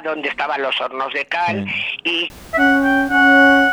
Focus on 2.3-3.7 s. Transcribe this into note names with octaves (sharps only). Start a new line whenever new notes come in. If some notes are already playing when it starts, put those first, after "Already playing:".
E5
C#4 F#5
G5
C#4 F#5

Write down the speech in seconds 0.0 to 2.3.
donde estaban los hornos de cal y